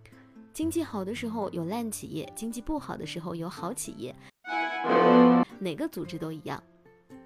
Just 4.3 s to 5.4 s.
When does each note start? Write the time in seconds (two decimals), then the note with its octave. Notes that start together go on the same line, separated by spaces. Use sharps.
4.49 E4 F#5 G#5
4.86 F3 B3 E4 F#4 A4 D5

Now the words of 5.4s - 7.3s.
哪个组织都一样。